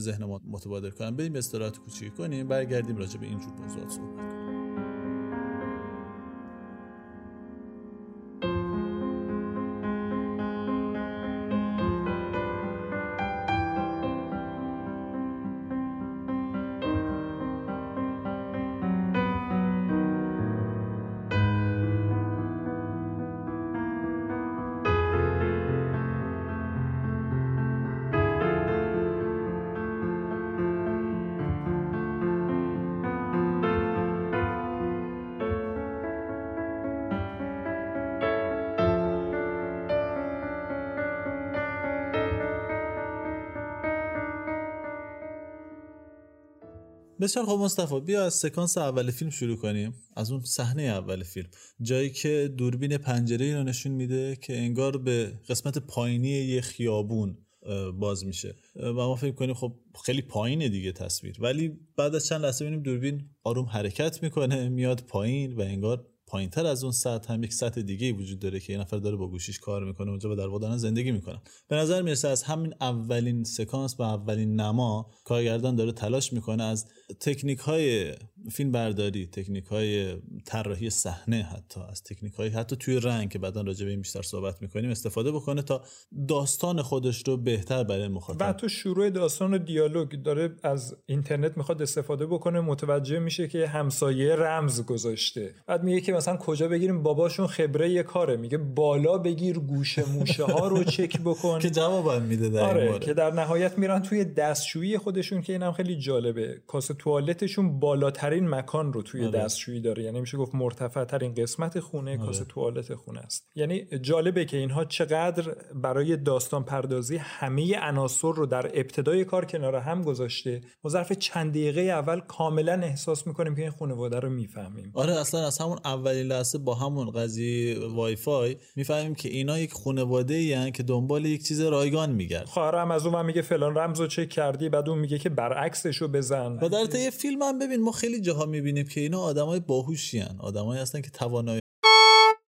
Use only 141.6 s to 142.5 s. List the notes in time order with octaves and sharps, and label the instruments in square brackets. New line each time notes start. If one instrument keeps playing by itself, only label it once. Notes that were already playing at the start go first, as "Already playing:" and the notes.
[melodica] A4 [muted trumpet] C#6